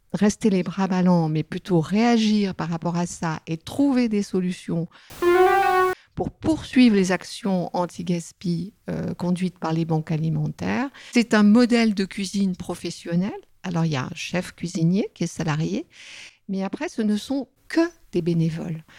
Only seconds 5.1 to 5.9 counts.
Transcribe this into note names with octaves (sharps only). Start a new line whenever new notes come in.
F4
F#4
G4
F#4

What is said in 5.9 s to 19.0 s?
pour poursuivre les actions anti-gaspi euh, conduites par les banques alimentaires. C'est un modèle de cuisine professionnelle. Alors il y a un chef cuisinier qui est salarié, mais après ce ne sont que des bénévoles.